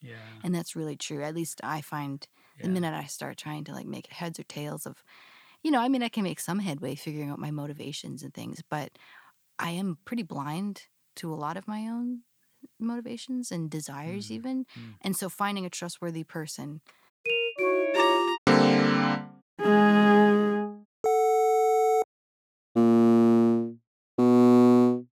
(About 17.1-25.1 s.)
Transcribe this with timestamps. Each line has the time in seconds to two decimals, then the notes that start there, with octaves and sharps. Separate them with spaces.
17.26 A#4 D#7 F7
17.59 D#4 E4 F#4 C#5 D7
17.95 F4 G4 A#5 D6
18.47 D3 G3 A#3 C4
19.61 G#3 G#4
21.04 A4 F#5
22.76 A#2
24.18 B2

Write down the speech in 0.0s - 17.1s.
Yeah. And that's really true. At least I find the minute I start trying to like make heads or tails of, you know, I mean, I can make some headway figuring out my motivations and things, but I am pretty blind to a lot of my own motivations and desires, mm-hmm. even. Mm. And so finding a trustworthy person